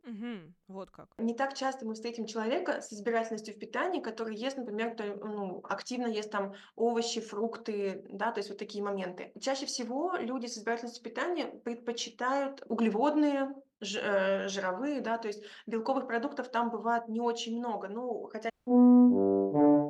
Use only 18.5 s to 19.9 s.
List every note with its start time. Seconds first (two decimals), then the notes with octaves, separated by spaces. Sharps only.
18.67 B3
19.10 G2
19.53 D3